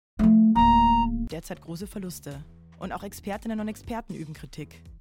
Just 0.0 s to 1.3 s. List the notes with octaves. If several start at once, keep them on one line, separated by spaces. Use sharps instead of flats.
F3 A3
D1 A#3 A#5